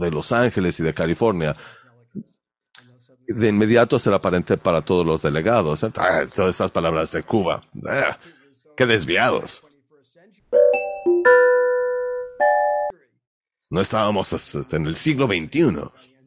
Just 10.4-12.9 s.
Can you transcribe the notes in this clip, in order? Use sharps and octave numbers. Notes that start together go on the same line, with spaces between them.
B4 C#5 D5
G5 E7
F4
B4 B5 F6 F#6 A6
D5 F#5 G#5 A6